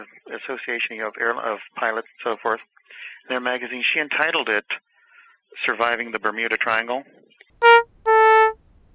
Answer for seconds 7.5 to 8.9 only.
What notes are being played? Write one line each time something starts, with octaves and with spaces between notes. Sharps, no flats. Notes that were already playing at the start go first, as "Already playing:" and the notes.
A#4
A4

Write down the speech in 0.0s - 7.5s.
uh, Association of Air of Pilots and so forth, their magazine. She entitled it "Surviving the Bermuda Triangle,"